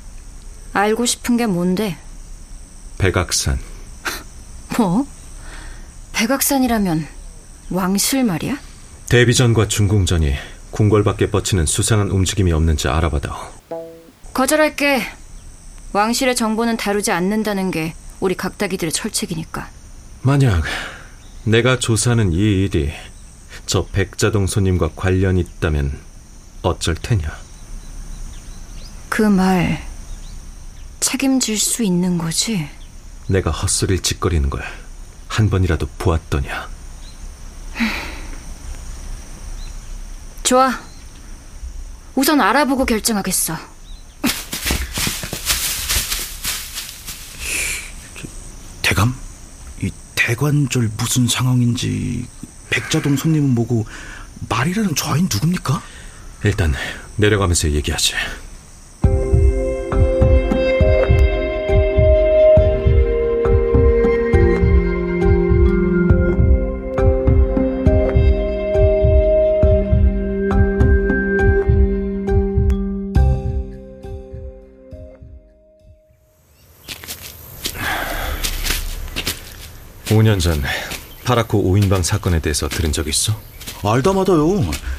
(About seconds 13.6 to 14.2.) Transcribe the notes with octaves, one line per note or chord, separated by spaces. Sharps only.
E3